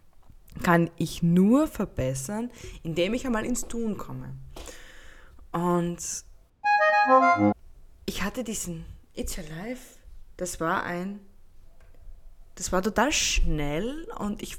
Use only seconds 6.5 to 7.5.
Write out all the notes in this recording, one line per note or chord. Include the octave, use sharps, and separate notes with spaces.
G#5
D#5
G#5
C4
F5
G#2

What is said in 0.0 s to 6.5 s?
kann ich nur verbessern, indem ich einmal ins Tun komme. Und